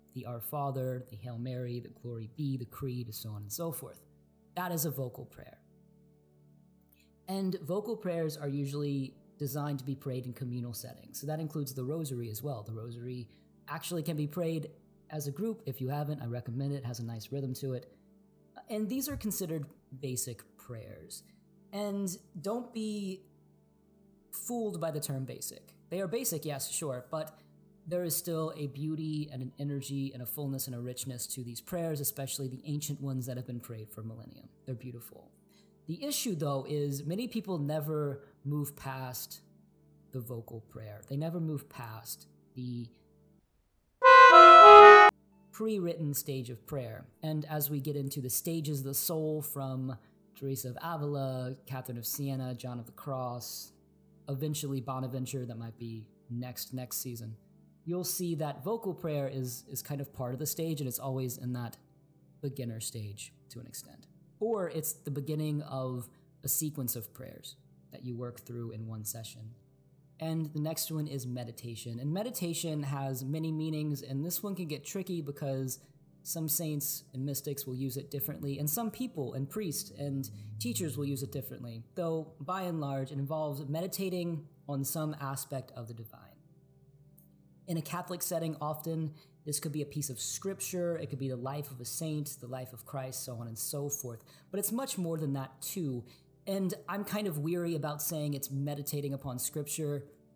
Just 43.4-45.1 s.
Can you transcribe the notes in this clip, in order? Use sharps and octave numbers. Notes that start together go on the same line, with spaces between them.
B4 C5
F4 E5
G#4
F#4